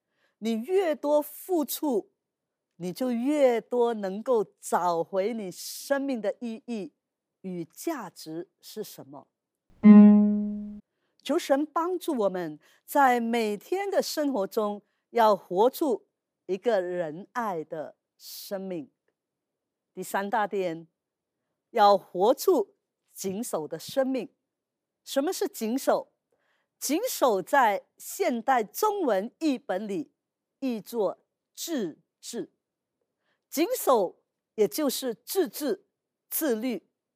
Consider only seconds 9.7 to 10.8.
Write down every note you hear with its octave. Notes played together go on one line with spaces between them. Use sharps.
G#3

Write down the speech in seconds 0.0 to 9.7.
你越多付出，你就越多能够找回你生命的意义与价值是什么。